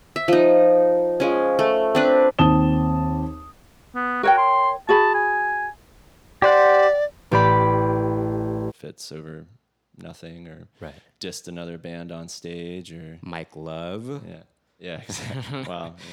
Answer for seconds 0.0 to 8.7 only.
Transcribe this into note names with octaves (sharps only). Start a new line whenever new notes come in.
E5
F3 D#4
F3 G#3 C#4
A3
C4 D4 B4
D#2 C4 A5 D#6 E7 G7
B3
F#4 A#4 C#5 G5
C6
F#4 G#4 A5 B5
G#5
G4 C5 D5 F#5
A1 G4 D5 B5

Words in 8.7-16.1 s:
fits over nothing, or Right. dissed another band on stage, or Mike Love. yeah, yeah. Exactly. wow.